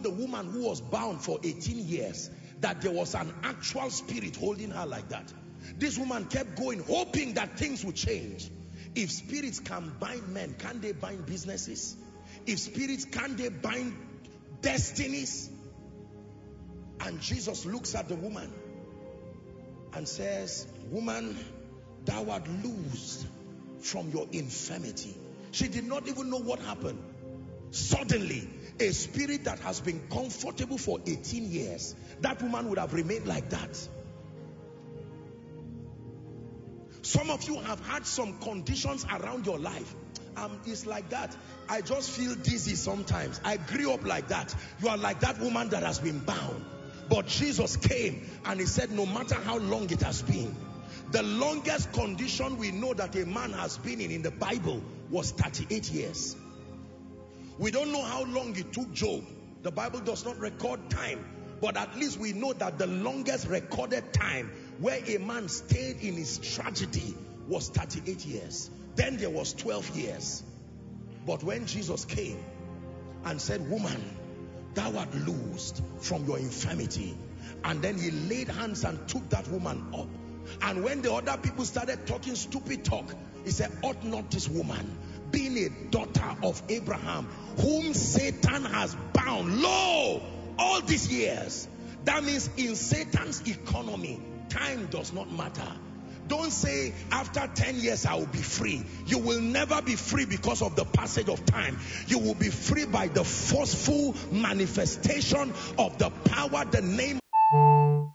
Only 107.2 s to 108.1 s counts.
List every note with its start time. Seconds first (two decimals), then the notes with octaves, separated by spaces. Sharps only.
107.33 A5
107.52 D3